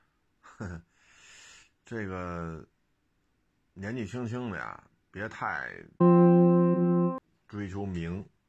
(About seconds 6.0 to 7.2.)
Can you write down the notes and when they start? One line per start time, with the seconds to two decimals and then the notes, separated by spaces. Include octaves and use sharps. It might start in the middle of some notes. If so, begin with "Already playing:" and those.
Already playing: F3 C4
6.76 F3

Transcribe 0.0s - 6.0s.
呵呵这个年纪轻轻的呀。别太